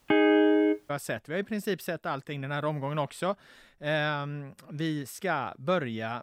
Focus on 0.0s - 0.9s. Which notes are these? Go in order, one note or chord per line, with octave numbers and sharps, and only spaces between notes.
D#4 G#4